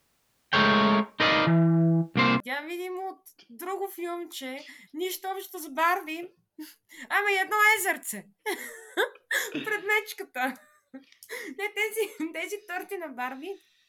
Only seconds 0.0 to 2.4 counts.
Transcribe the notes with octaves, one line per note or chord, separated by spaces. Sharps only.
G#3 A3 A#4 C#5 G5
D#4 A#4 B4 D5 D#5 F5
E3
C2 A#3 C5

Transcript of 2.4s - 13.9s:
Тя видимо от друго филмче, нищо общо с Барби, ама и едно езерце. Пред мечката. Не, тези, тези торти на Барби